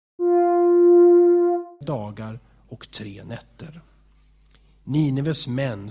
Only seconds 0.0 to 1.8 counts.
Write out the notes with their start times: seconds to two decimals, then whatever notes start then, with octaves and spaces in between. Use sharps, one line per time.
0.19 F4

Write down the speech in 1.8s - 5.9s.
dagar och tre nätter. Nineves män